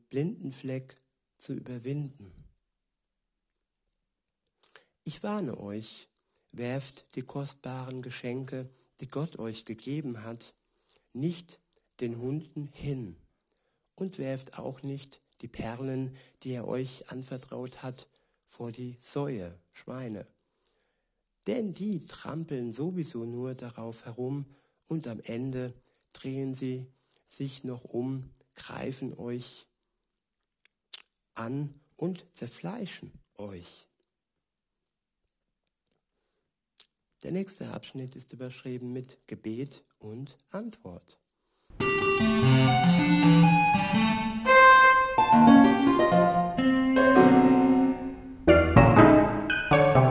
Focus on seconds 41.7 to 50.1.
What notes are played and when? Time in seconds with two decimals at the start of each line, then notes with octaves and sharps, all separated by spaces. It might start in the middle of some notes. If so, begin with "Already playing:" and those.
41.81 G4
42.02 G4
42.20 A3
42.43 C3
42.68 F#5
42.84 F3
42.99 D4
43.22 E3
43.43 G#5
43.74 G3
43.94 A3
44.46 C5
45.18 A5
45.32 D#2
45.47 C#4
45.64 G4
45.87 F4
45.99 D#5
46.11 F3
46.58 C4
46.96 C5 C#5
47.15 B2 D3 F#3
48.47 E2 F#4 D5 F6 C7
48.76 A1 A#2 D3 C#4 A#4 E7
48.96 G#3 A3 D#4 E4
49.50 F#6 G6 D#7
49.71 D3 C#5 C#6
49.95 C3 G3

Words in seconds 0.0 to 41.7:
blinden Fleck zu überwinden. Ich warne euch, werft die kostbaren Geschenke die Gott euch gegeben hat, nicht den Hunden hin und werft auch nicht die Perlen, die er euch anvertraut hat, vor die Säue, Schweine. Denn die trampeln sowieso nur darauf herum und am Ende drehen sie sich noch um, greifen euch an und zerfleischen euch. Der nächste Abschnitt ist überschrieben mit Gebet und Antwort.